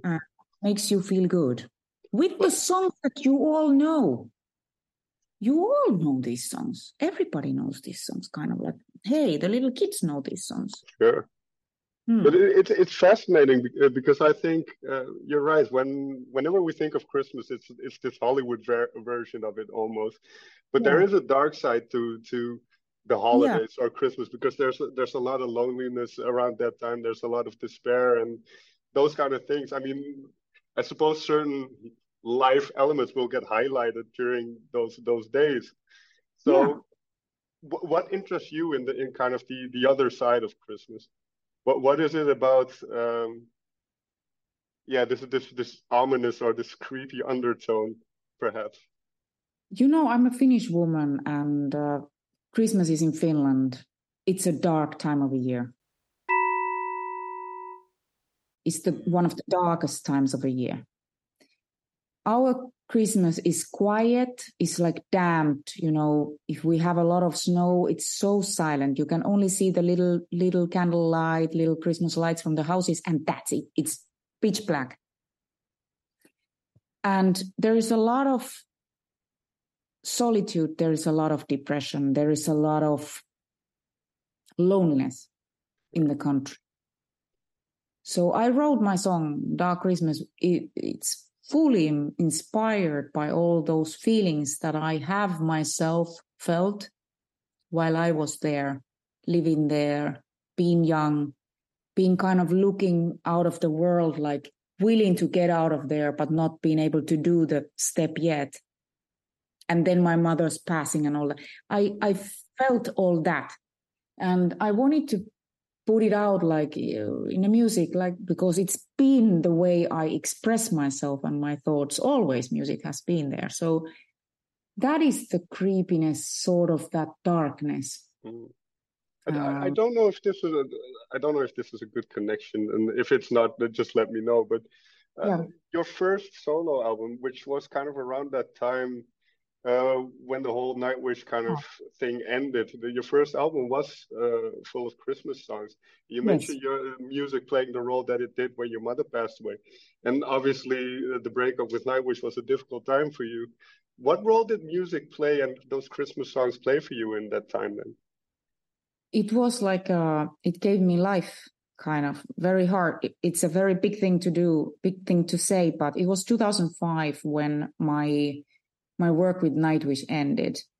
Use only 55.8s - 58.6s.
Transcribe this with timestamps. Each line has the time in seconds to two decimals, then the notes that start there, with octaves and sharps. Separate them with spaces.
56.29 F#4 A#5 B5 B6 E7